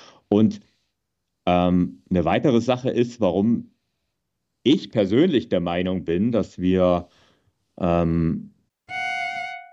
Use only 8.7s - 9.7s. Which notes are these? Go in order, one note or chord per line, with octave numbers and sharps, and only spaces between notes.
F5 F#5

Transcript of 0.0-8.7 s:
Und ähm, eine weitere Sache ist, warum ich persönlich der Meinung bin, dass wir ähm,